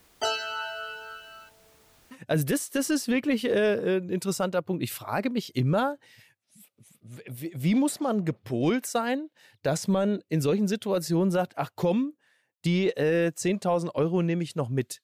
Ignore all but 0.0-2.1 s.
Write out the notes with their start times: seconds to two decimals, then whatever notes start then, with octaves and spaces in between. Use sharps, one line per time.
0.21 A4 E5 E6 F#6 G6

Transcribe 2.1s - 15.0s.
Also, das, das ist wirklich äh, ein interessanter Punkt. Ich frage mich immer, wie, wie muss man gepolt sein, dass man in solchen Situationen sagt: Ach komm, die äh, 10.000 Euro nehme ich noch mit.